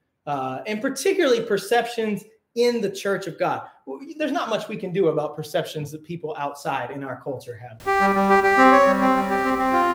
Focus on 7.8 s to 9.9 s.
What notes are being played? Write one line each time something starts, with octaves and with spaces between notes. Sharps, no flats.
G4
G3
G3
G4
G4
C4
C#5
G3
C4
G3
G4
C4
C4
F4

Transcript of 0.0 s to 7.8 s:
uh, and particularly perceptions in the church of God. There's not much we can do about perceptions that people outside in our culture have